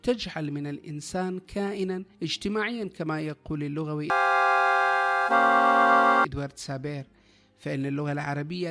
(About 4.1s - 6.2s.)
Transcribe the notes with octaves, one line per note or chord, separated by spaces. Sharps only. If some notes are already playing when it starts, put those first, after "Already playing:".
Already playing: G4 C5 F5 G#5
A#3 C#4 G4 C5 F5